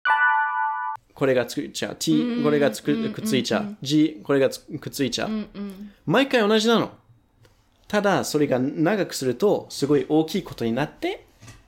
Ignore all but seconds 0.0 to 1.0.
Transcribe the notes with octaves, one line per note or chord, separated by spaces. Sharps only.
A5 B5 D6 F#6